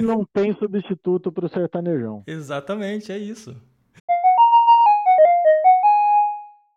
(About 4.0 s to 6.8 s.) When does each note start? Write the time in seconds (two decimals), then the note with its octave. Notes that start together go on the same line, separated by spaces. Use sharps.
4.09 F5
4.24 F#5
4.38 A#5
4.52 A#5
4.67 A#5
4.78 A#5
4.86 G#5
5.06 F#5
5.18 D#5
5.25 F5
5.45 D#5
5.64 F#5
5.83 G#5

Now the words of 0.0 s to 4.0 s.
não tem substituto para o sertanejão. Exatamente, é isso.